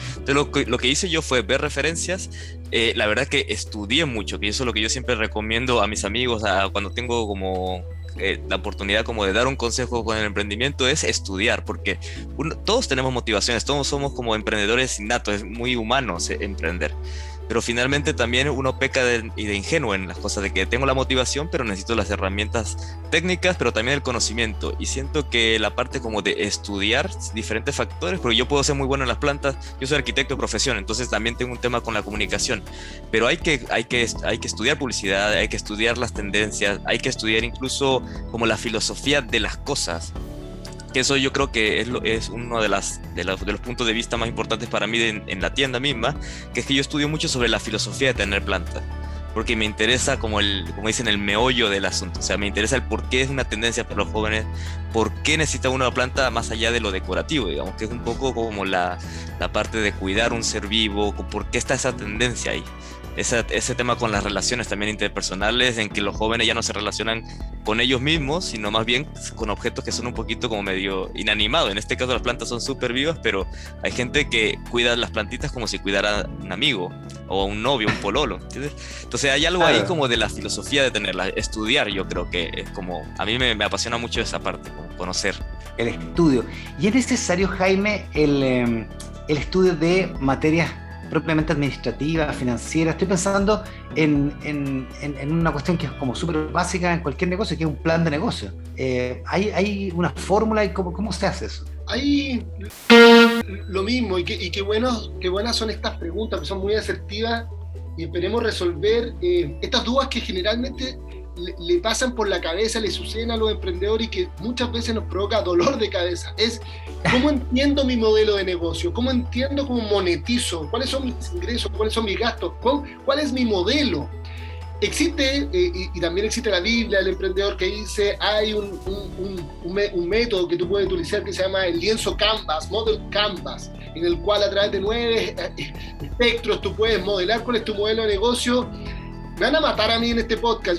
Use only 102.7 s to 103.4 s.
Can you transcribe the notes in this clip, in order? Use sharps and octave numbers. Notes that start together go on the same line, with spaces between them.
A#3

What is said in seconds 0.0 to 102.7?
Entonces lo que, lo que hice yo fue ver referencias, eh, la verdad que estudié mucho, que eso es lo que yo siempre recomiendo a mis amigos, a, cuando tengo como eh, la oportunidad como de dar un consejo con el emprendimiento es estudiar, porque todos tenemos motivaciones, todos somos como emprendedores innatos, es muy humano emprender pero finalmente también uno peca de, de ingenuo en las cosas, de que tengo la motivación, pero necesito las herramientas técnicas, pero también el conocimiento. Y siento que la parte como de estudiar diferentes factores, porque yo puedo ser muy bueno en las plantas, yo soy arquitecto de profesión, entonces también tengo un tema con la comunicación, pero hay que, hay que, hay que estudiar publicidad, hay que estudiar las tendencias, hay que estudiar incluso como la filosofía de las cosas que eso yo creo que es, lo, es uno de, las, de, los, de los puntos de vista más importantes para mí en la tienda misma, que es que yo estudio mucho sobre la filosofía de tener plantas, porque me interesa como el, como dicen, el meollo del asunto, o sea, me interesa el por qué es una tendencia para los jóvenes, por qué necesita una planta más allá de lo decorativo, digamos, que es un poco como la, la parte de cuidar un ser vivo, por qué está esa tendencia ahí. Ese tema con las relaciones también interpersonales, en que los jóvenes ya no se relacionan con ellos mismos, sino más bien con objetos que son un poquito como medio inanimados. En este caso las plantas son súper vivas, pero hay gente que cuida las plantitas como si cuidara a un amigo o a un novio, un pololo. Entonces hay algo ahí como de la filosofía de tenerla, estudiar yo creo que es como, a mí me, apasiona mucho esa parte, como conocer. El estudio. ¿Y es necesario, Jaime, el, em, el estudio de materias propiamente administrativa, financiera. Estoy pensando en, en, en una cuestión que es como súper básica en cualquier negocio, que es un plan de negocio. Eh, ¿hay, ¿hay, una fórmula y cómo, cómo se hace eso? Hay